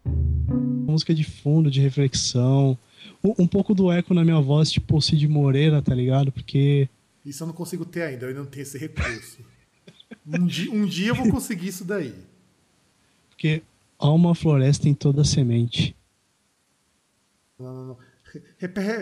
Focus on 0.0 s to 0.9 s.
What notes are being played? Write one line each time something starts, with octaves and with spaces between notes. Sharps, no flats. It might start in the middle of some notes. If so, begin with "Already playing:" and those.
D#2 A2 C3
C#3 B3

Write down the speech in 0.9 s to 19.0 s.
música de fundo, de reflexão. Um, um pouco do eco na minha voz, tipo o Cid Moreira, tá ligado? Porque. Isso eu não consigo ter ainda, eu ainda não tenho esse recurso. Um dia, um dia eu vou conseguir isso daí. Porque há uma floresta em toda semente. Não, não, não. Repe-